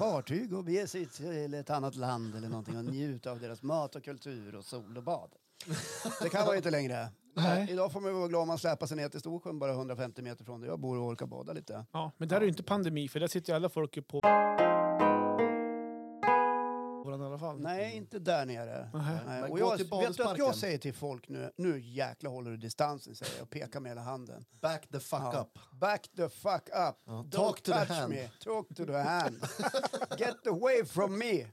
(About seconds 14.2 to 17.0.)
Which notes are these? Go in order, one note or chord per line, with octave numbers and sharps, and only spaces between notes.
G#3 D4 G#4 C5
F3 C4 D#4
G#2 B3 G5
A#3
B3 G#4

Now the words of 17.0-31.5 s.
varandra i alla fall. Nej, inte där nere. Nej. Och jag, vet du att jag säger till folk nu, nu jäkla håller du distansen säger jag och pekar med hela handen. Back the fuck Ja. up. Back the fuck up. Don't talk to the touch hand. me. Talk to the hand. Get away from me.